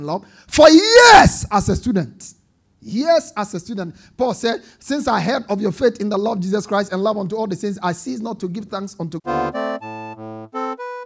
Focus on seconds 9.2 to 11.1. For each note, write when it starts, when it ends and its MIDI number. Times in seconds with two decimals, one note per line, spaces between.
9.27 9.49 39
9.27 9.49 50
9.27 9.49 59
9.27 9.49 65
9.27 9.49 72
9.54 9.76 57
9.54 9.76 60
9.54 9.76 74
9.81 10.13 45
9.81 10.13 81
10.15 10.45 45
10.54 10.73 60
10.54 10.73 69
10.79 11.03 71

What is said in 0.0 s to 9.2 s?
love for years as a student. Yes, as a student, Paul said, Since I heard of your faith in the Lord Jesus Christ and love unto all the saints, I cease not to give thanks unto